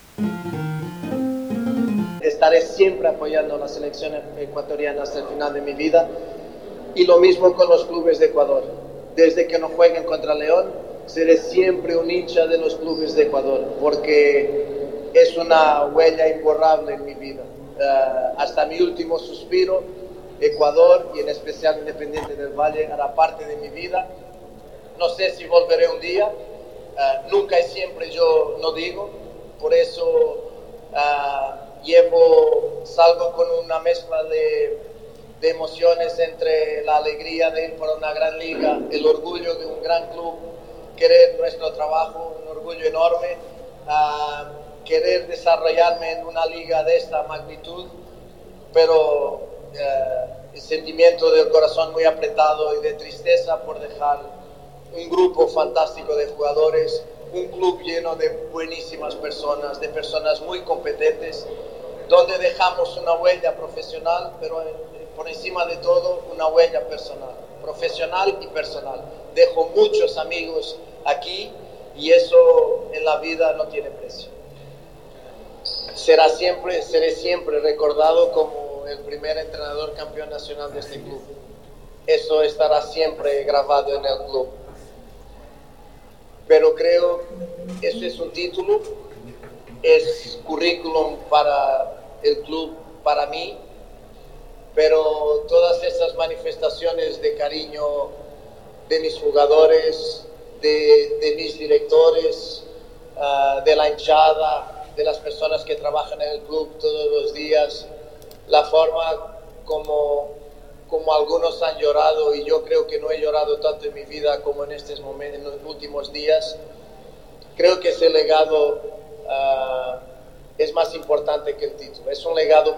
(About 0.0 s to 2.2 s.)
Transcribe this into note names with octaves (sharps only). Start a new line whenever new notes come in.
G#3
F3
F3
D#3
F3
D#4
C4
G#3
A#3
C4
A#3
G#3
F3